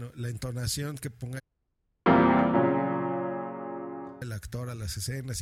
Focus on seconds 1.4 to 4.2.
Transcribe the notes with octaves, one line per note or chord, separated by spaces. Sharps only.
E2 A#2 G3 A#3 C4
A#2 C#3 F#3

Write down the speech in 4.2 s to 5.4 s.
el actor a las escenas